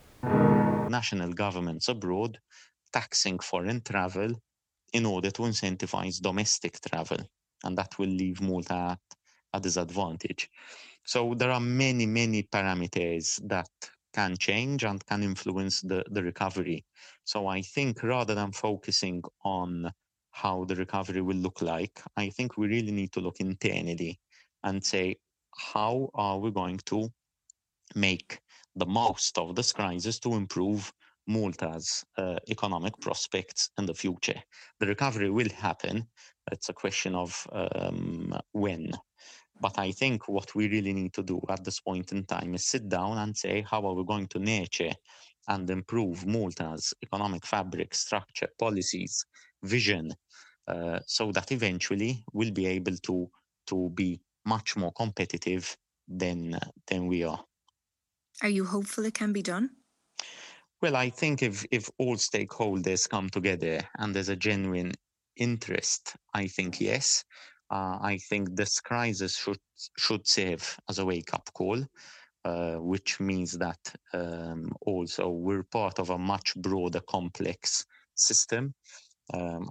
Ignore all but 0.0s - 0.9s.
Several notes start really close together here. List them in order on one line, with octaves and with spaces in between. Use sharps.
B2 F2 G#2 D#3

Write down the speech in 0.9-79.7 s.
national governments abroad taxing foreign travel in order to incentivize domestic travel and that will leave Malta at a disadvantage. So there are many, many parameters that can change and can influence the, the recovery. So I think rather than focusing on how the recovery will look like, I think we really need to look internally and say, how are we going to make the most of this crisis to improve Malta's uh, economic prospects in the future? The recovery will happen, it's a question of um, when. But I think what we really need to do at this point in time is sit down and say, how are we going to nurture and improve Malta's economic fabric, structure, policies, vision, uh, so that eventually we'll be able to to be much more competitive than than we are. Are you hopeful it can be done? Well, I think if if all stakeholders come together and there's a genuine interest, I think yes. Uh, I think this crisis should should serve as a wake up call, uh, which means that um, also we're part of a much broader complex system, um,